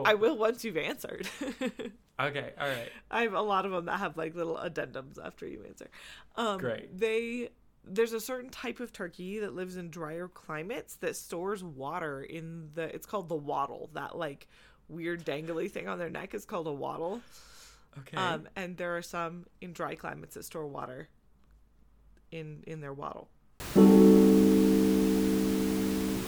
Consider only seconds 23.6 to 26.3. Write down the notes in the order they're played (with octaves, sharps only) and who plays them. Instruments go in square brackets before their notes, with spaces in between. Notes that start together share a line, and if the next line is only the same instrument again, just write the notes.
[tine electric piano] G3 C4 D#4 F#4 A4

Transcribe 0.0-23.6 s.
I I will once you've answered. Okay. All right. I have a lot of them that have like little addendums after you answer. Um, Great. They there's a certain type of turkey that lives in drier climates that stores water in the. It's called the wattle. That like weird dangly thing on their neck is called a wattle. Okay. Um, and there are some in dry climates that store water in in their wattle,